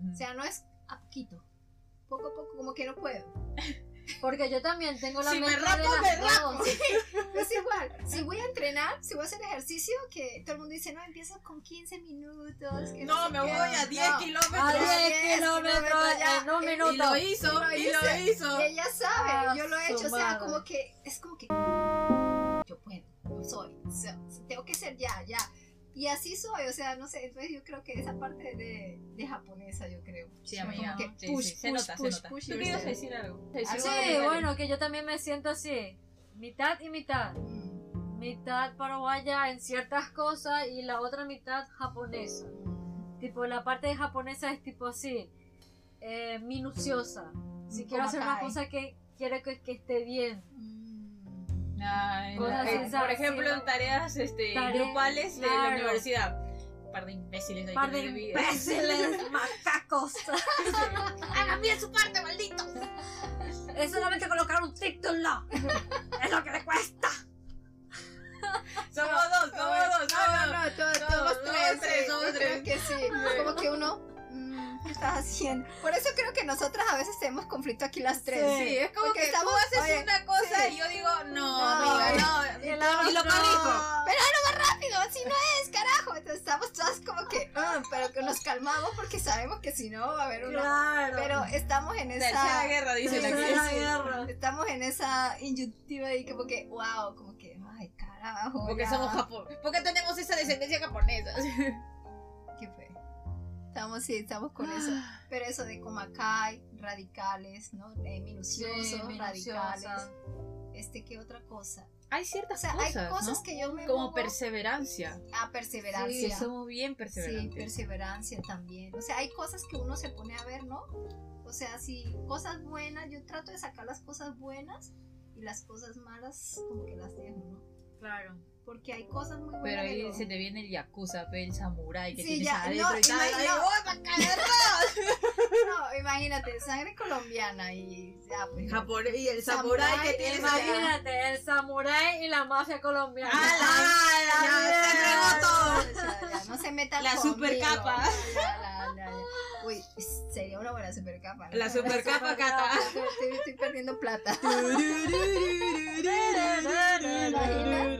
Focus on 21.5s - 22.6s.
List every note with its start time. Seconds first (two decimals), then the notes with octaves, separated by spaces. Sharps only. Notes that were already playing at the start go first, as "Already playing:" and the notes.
Already playing: G#2 G3 D#4
21.66 F4
22.10 C4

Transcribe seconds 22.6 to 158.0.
yo puedo, yo soy, o sea, tengo que ser ya, ya. Y así soy, o sea, no sé, entonces yo creo que esa parte de, de japonesa, yo creo. Sí, amiga. como que Sí, push, sí, se push, nota, se push, nota. push ¿Tú qué ibas a yourself. decir algo? Sí, de- bueno, que yo también me siento así. Mitad y mitad. Mm, Mitad paraguaya en ciertas cosas y la otra mitad japonesa. mm. Tipo, la parte japonesa es tipo así, eh, minuciosa. Si quiero hacer una cosa que quiero que, que esté bien. Mm. Cosas esas, por ejemplo, sí. en tareas este, Tareas, grupales de la universidad. Un par de imbéciles ahí Par de no imbéciles, macacos. Hagan bien su parte, malditos. Es solamente colocar un título. es lo que le cuesta. Somos dos, somos dos, No, somos no, no, todos, No, somos somos tres, tres, somos creo tres. que sí. Como que uno, mm, ¿qué estás haciendo? Por eso creo que nosotras a veces tenemos conflicto aquí las tres. Sí. Sí, es como Porque que estamos- tú haces oye, una cosa sí. y yo digo, no, No, amiga, y- no. y Y, la lo corrijo. Pero no más rápido, así no es, carajo. Entonces estamos todas como que, ah, pero que nos calmamos porque sabemos que si no va a haber una. Claro. Pero estamos en Tercera esa. guerra, aquí. sí, Tercera sí. guerra. Estamos en esa inyuntiva y como que, wow, como que, ay, carajo. Porque ya. somos Japón. Porque tenemos esa descendencia japonesa. Estamos, sí, estamos con eso. Pero eso de Komakai, radicales, ¿no? Eh, minuciosos, Sí, minuciosa. radicales. Este, ¿qué otra cosa? Hay O ciertas sea, cosas, hay cosas ¿no? que yo me Como perseverancia. a Sí, perseverancia. somos bien Sí, perseverantes. perseverancia también. O sea, hay cosas que uno se pone a ver, ¿no? O sea, si cosas buenas, yo trato de sacar las cosas buenas y las cosas malas como que las dejo, ¿no? Claro. Porque hay cosas muy buenas. Pero ahí lo- se te viene el yakuza, el samurái que Sí, tienes ya, adentro no, y tal. ¡oh! No, imagínate, sangre colombiana y ya, pues. Japón y el samurái que tienes imagínate. Imagínate, el samurái y la mafia colombiana. ¡Ala! Ya, se entregó todo. Ya, ya, no se metan La conmigo. supercapa. Ya, la- la- ya. Uy, sería una buena supercapa. ¿no? La supercapa cata. Estoy, estoy- perdiendo plata. ¿Imaginas?